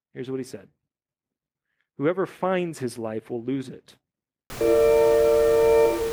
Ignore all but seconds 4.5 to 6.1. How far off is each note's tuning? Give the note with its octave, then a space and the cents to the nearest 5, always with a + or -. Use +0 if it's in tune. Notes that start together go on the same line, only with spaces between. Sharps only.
E4 +40 A#4 -40 D5 +5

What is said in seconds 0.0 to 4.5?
Here's what he said Whoever finds his life will lose it.